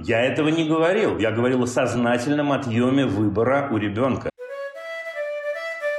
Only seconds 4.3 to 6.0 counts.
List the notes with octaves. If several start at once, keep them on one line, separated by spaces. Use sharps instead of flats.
B4
C#5
E5
E5
D5
D5
E5
D5